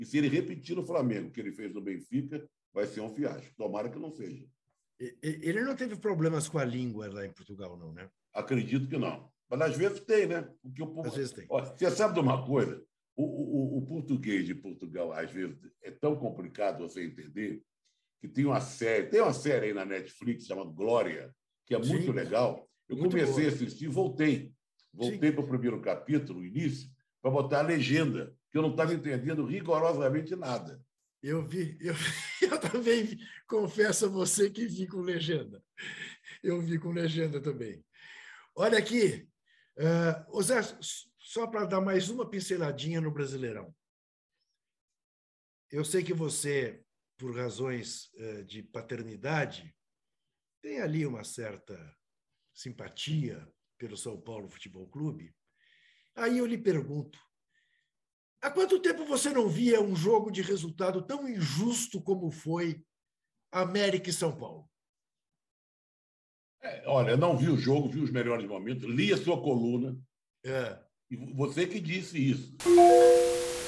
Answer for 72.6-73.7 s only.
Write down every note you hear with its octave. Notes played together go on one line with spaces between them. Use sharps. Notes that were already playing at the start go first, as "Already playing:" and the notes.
F4
F5
B4
B4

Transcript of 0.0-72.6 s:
se ele repetir no Flamengo o que ele fez no Benfica, vai ser um fiasco. Tomara que não seja. Ele não teve problemas com a língua lá em Portugal, não, né? Acredito que não. Mas às vezes tem, né? Porque o povo... Às vezes tem. Olha, você sabe de uma coisa? O, o, o, português de Portugal, às vezes, é tão complicado você entender que tem uma série, tem uma série aí na Netflix chamada Glória, que é muito Sim. legal, eu Muito comecei boa. a assistir e voltei. Voltei para o primeiro capítulo, o início, para botar a legenda, que eu não estava entendendo rigorosamente nada. Eu vi, eu, eu também vi, confesso a você que vi com legenda. Eu vi com legenda também. Olha aqui, uh, Zé, só para dar mais uma pinceladinha no Brasileirão. Eu sei que você, por razões uh, de paternidade, tem ali uma certa simpatia pelo São Paulo Futebol Clube, aí eu lhe pergunto: há quanto tempo você não via um jogo de resultado tão injusto como foi América e São Paulo? É, olha, não vi o jogo, vi os melhores momentos, li a sua coluna. É. E você que disse isso.